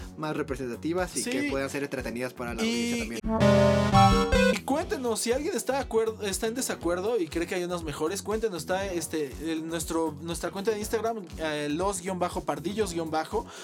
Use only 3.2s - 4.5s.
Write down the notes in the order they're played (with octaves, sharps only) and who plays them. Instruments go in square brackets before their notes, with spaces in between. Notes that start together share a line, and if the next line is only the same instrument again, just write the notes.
[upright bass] F2 C#4 [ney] A3
[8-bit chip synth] C3 G#3 [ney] D5
[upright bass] F#2 A#2 [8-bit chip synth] G3 C#6 E6 [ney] G5
[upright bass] C#4 [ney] A#4
[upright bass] G3 [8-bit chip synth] B4 C5